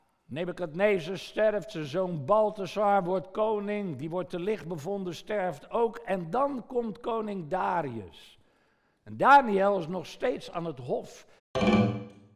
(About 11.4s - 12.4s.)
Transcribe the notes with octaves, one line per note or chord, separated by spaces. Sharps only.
C3
G2
A#2
G2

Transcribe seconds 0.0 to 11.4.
Nebuchadnezzar sterft, zijn zoon Balthasar wordt koning, die wordt te licht bevonden, sterft ook. En dan komt koning Darius. En Daniel is nog steeds aan het hof.